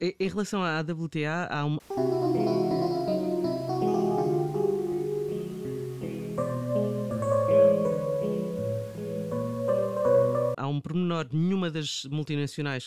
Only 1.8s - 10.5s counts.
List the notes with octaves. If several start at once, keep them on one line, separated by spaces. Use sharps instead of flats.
G4
C3 E4 F#4
E4
D#4 F4
E3 G#3 F4
E4 F#4
C#3 E4
F4
E4
F#3 D#4
C3 E4
E4 F#4
E3 G#3
G#4
F4 G4
G#4
D3 F4 G4
G3 F#4 G#4
D3
F3 G#3
C3
E3 G#3
B2 C5 D5
G#3
A2 D5
C#5
C5 D5
E3 G#3
D3 B4 C#5
F3 G#3
A2
E3 G#3
A#2 B4 C#5
G3 C5 D5
C5
B2 B4 C#5
D5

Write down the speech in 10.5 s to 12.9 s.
há um pormenor: nenhuma das multinacionais